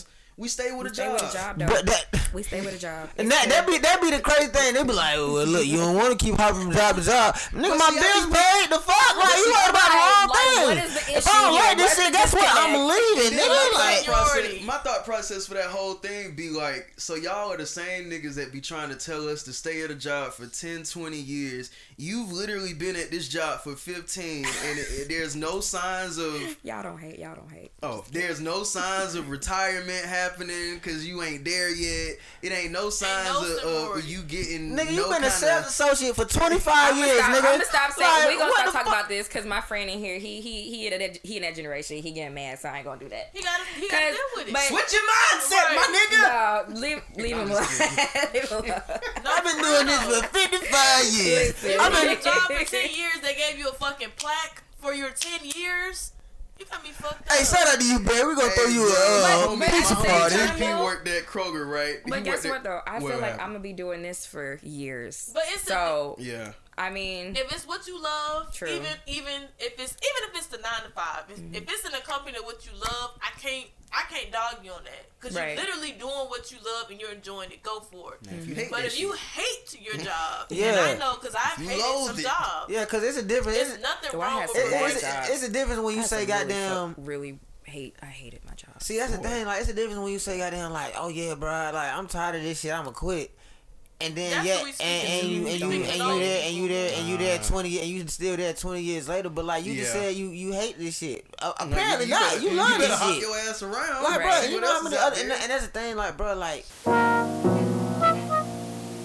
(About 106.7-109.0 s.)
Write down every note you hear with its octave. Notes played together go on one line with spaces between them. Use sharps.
G#2 D#3 A#3 D#4 F#4 A#4
A#1 A#2 F#3 B3
A#1 A#2 A#3 E5
D#5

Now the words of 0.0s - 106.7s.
though. We stay with We a stay job. with a job though. But that we stay with a job. and that that be that be the crazy thing. They be like, well, look, you don't want to keep hopping from job to job. Nigga, But my see, bills paid. The fuck, like you worried about the wrong like, thing. What is the issue if I don't like this shit, guess what? I'm leaving, nigga. my Like, thought process, my thought process for that whole thing be like, so y'all are the same niggas that be trying to tell us to stay at a job for 10, 20 years. You've literally been at this job for 15 and it, it- there's no signs of, Y'all don't hate. Y'all don't hate. oh, there's no signs of retirement happening because you ain't there yet. It ain't no signs no of, of you getting nigga, you no been a kinda- sales associate for 25 years, gonna, nigga. stop, I'm gonna stop saying Like, we gonna what stop talking fuck? about this because my friend in here he he he in that he in that generation he getting mad so I ain't gonna do that. he got to he got to deal with it. but- Switch your mindset, my nigga. No, leave leave him alone. leave him alone. No, I've been doing this for 55 years. Listen. I've been been in a job for ten years. They gave you a fucking plaque for your ten years. You got me fucked up. Hey, shout out to you, babe. We're gonna throw you a bro, uh, my But- but pizza at the my party. same homie time- GP worked at Kroger, right? He But guess what at- though? I what feel like happened? I'm gonna be doing this for years. But it's the- so Yeah. I mean, if it's what you love, True. even even if it's even if it's the nine to five, if, Mm-hmm. if it's in a company of what you love, I can't I can't dog you on that because Right. you're literally doing what you love and you're enjoying it. Go for it. If you hate But that if you shit. hate your job, Yeah. and I know because I've hated some it. jobs. Yeah, cause it's a difference. There's It's, nothing So wrong with it- it's, jobs. it's a difference when you I say some really goddamn. fuck- really hate. I hated my job. See, that's the thing. Like, it's a difference when you say goddamn, like, oh yeah, bro, like I'm tired of this shit. I'ma quit. And then That's yeah, what we and, speaking and you and you and you there and you there and you there Nah. twenty and you still there twenty years later. But like you just said, you you hate this shit. Uh, Like, apparently you not. better- You love better this hop shit. your ass around. Like, Right. bro, you what know how many other, and, and that's the thing, like, bro, like,